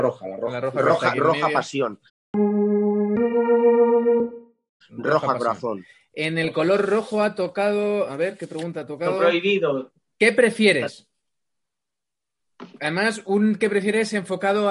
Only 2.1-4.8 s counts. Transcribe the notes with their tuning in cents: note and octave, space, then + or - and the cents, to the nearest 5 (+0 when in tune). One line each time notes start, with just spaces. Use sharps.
G#3 -5 G#4 +0
A#3 +20 A#4 +0